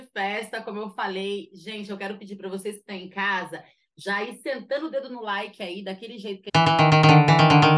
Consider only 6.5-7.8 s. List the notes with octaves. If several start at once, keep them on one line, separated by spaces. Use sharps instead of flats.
E3
E3
D#3
D#3
D#3
D3
E3
D#3
D3
D#3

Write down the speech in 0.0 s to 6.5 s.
festa, como eu falei. Gente, eu quero pedir para vocês que estão em casa, já ir sentando o dedo no like aí, daquele jeito que